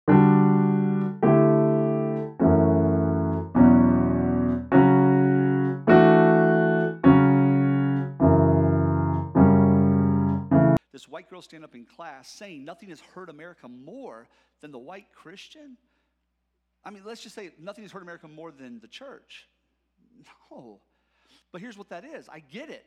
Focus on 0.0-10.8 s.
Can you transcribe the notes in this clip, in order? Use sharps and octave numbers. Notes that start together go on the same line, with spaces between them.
D3 G3 D4 F#4
D3 A3 E4 G4
F#2 E3 A3 C#4 F#4
E2 B2 F#3 C#4 E4
C#3 F#3 C#4 F#4
E3 A3 D4 F#4
C#3 F#3 C#4 F#4
F#2 C#3 E3
F#2 C#3 G3 C#4
C#3 E3 A3